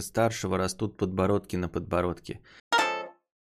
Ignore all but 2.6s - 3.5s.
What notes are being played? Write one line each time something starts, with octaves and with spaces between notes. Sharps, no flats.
A#4
F3 G#3 C#4 A4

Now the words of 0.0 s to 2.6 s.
старшего растут подбородки на подбородке.